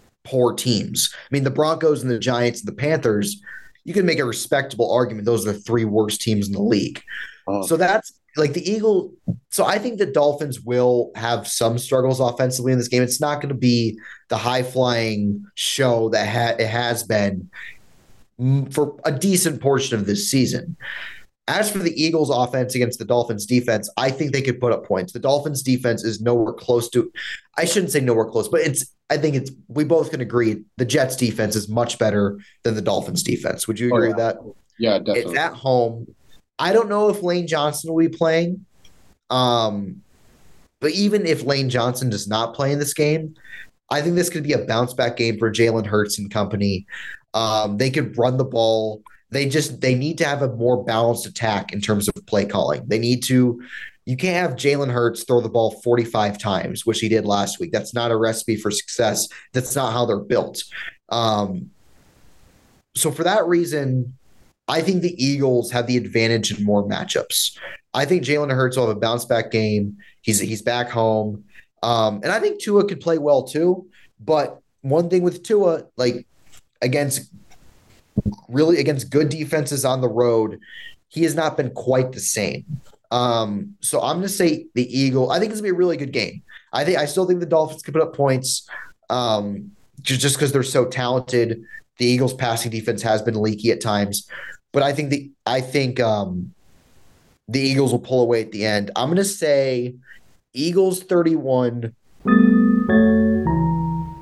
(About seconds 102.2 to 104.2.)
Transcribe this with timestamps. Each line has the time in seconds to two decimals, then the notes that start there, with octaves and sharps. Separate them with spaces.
102.25 G3 A3 B3 D#6 A6
102.89 F2 A3 F#4 C#5 G#6 A6
103.45 C#2 E3 A#5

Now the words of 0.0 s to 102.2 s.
poor teams. I mean, the Broncos and the Giants and the Panthers, you can make a respectable argument those are the three worst teams in the league. Uh, So that's like the Eagle. So I think the Dolphins will have some struggles offensively in this game. It's not going to be the high flying show that ha- it has been for a decent portion of this season. As for the Eagles' offense against the Dolphins' defense, I think they could put up points. The Dolphins' defense is nowhere close to. I shouldn't say nowhere close, but it's. I think it's. We both can agree the Jets' defense is much better than the Dolphins' defense. Would you Oh, agree yeah. with that? yeah, It's definitely. at home. I don't know if Lane Johnson will be playing. Um, but even if Lane Johnson does not play in this game, I think this could be a bounce back game for Jalen Hurts and company. Um, they could run the ball. They just they need to have a more balanced attack in terms of play calling. They need to. You can't have Jalen Hurts throw the ball 45 times, which he did last week. That's not a recipe for success. That's not how they're built. Um, so for that reason, I think the Eagles have the advantage in more matchups. I think Jalen Hurts will have a bounce back game. He's he's back home, um, and I think Tua could play well too. But one thing with Tua, like against really against good defenses on the road, he has not been quite the same. Um, so I'm going to say the Eagle. I think it's going to be a really good game. I think I still think the Dolphins can put up points, um, just because they're so talented. The Eagles' passing defense has been leaky at times, but I think the I think um, the Eagles will pull away at the end. I'm going to say Eagles 31,